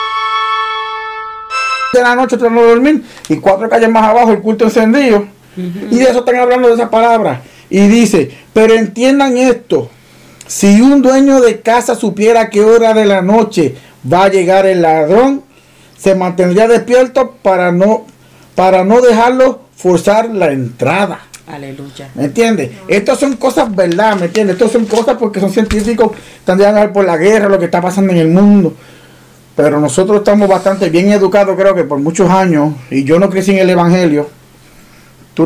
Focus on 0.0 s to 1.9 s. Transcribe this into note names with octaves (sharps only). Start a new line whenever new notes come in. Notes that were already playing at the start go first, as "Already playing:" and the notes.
Already playing: A4 C#6
C5 E6
C5